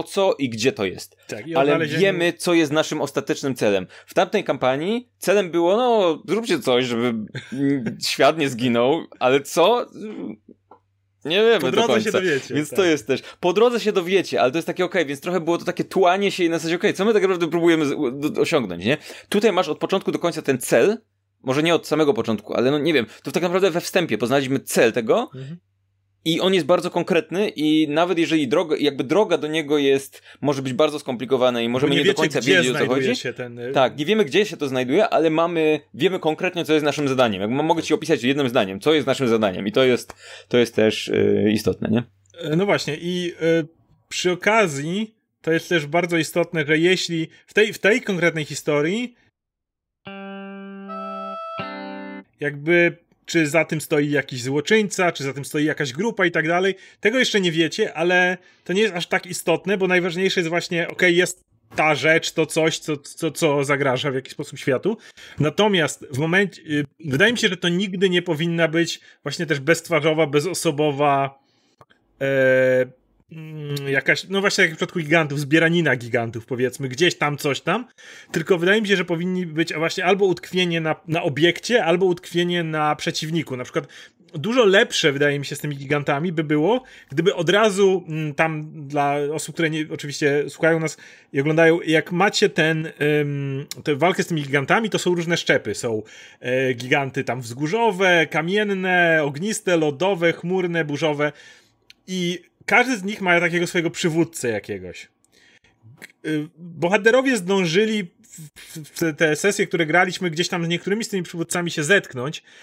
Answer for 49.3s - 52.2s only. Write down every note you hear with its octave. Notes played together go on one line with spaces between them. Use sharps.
G3
E5
G3 C4 D4